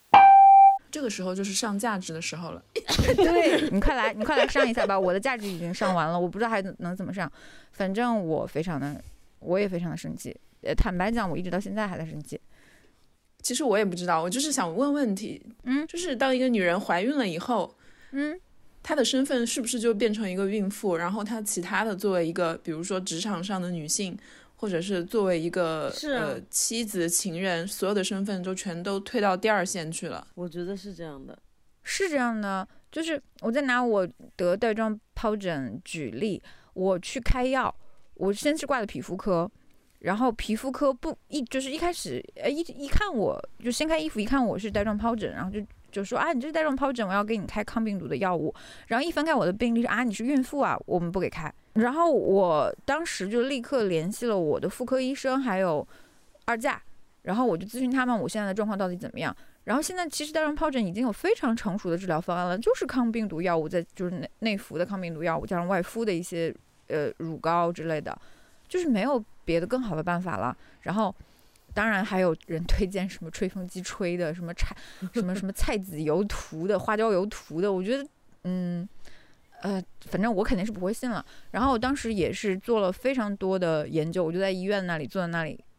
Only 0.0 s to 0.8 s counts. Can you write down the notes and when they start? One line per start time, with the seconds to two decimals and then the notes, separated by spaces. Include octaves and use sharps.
0.14 G5